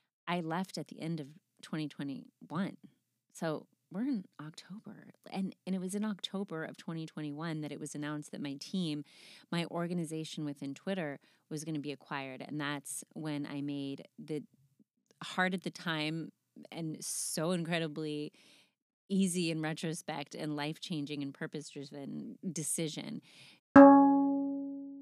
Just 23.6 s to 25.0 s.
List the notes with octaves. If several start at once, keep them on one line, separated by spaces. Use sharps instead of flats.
C#4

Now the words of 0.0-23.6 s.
I left at the end of 2021. So we're in October. And and it was in October of 2021 that it was announced that my team, my organization within Twitter was going to be acquired and that's when I made the hard at the time and so incredibly easy in retrospect and life-changing and purpose-driven decision